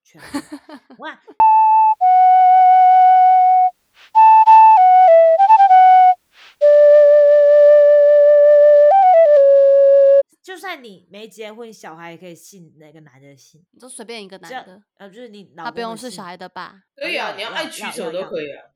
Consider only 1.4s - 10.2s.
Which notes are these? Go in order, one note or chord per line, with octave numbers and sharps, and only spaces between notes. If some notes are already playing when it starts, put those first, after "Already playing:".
Already playing: A5
F#5
A5
A5
F#5
E5
G5
A5
G5
F#5
D5
G5
F#5
E5
D5
C#5